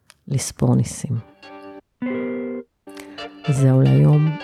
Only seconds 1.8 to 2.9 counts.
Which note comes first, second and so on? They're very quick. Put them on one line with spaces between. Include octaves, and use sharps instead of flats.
B3 C5 G4 A#4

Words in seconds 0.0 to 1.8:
לספור ניסים.